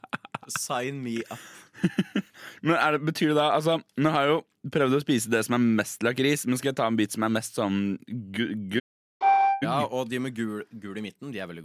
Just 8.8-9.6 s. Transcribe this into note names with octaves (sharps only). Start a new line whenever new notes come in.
G5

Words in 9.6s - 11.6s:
Ja, Og de med gul, gul i midten, de er veldig